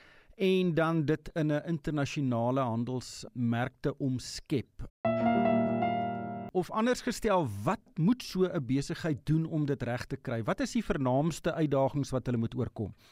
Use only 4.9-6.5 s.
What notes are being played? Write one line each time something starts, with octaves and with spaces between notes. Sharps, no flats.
A#2 E5
A#3
F5
G3
E5
A#2
A#2
A#3 F5